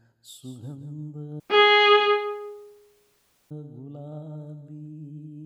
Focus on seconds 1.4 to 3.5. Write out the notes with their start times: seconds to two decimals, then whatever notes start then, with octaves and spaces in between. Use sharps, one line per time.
1.50 G#4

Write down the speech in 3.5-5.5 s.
गुलाबी